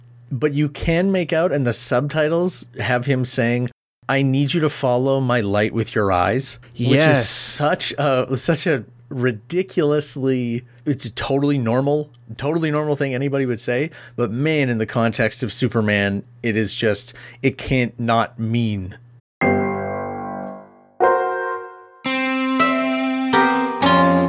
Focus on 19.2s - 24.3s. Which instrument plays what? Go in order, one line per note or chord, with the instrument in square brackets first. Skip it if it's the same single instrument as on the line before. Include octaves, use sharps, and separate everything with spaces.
[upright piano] G1 G4 C7
F#4 A#4 C5
[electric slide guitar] C4
[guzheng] E5
B3 G4 A#4
[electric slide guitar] F2 [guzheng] C#4 F4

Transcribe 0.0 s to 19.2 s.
but you can make out, and the subtitles have him saying. I need you to follow my light with your eyes, which is such a such a ridiculously it's a totally normal totally normal thing anybody would say but man in the context of superman it is just it can't not mean